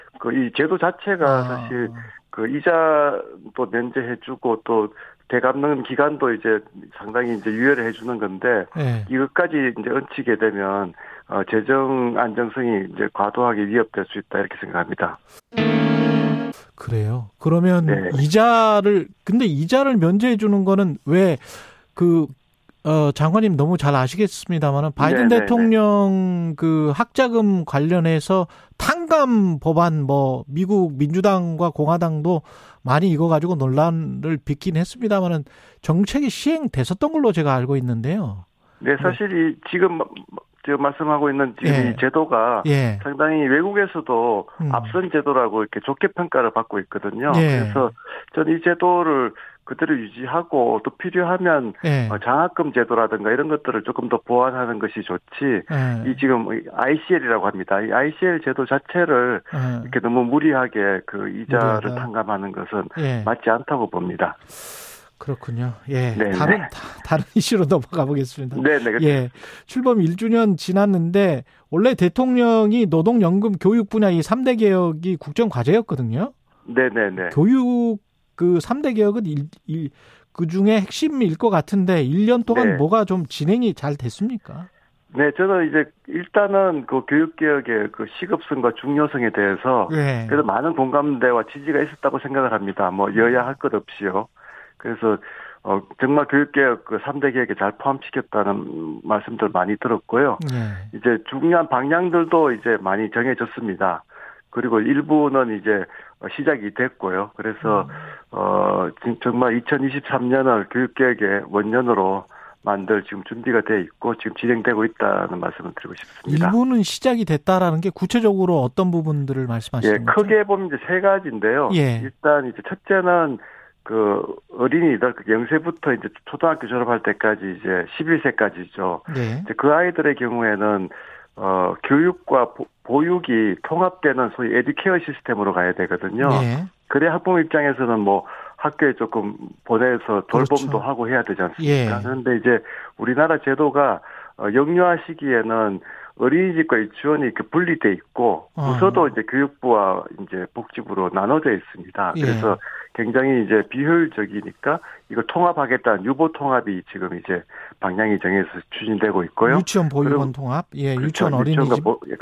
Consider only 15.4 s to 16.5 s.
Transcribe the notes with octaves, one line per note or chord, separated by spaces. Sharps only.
D#3 A3 A#3 C#4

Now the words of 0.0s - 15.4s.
그 이 제도 자체가 아. 사실 그 이자도 면제해주고 또 대갚는 기간도 이제 상당히 이제 유예를 해주는 건데 예. 이것까지 이제 얹히게 되면 어, 재정 안정성이 이제 과도하게 위협될 수 있다 이렇게 생각합니다.